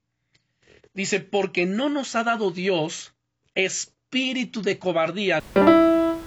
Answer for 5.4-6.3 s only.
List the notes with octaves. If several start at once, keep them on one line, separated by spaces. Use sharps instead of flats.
G3
D4
E4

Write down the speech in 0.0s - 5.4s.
Dice, porque no nos ha dado Dios espíritu de cobardía.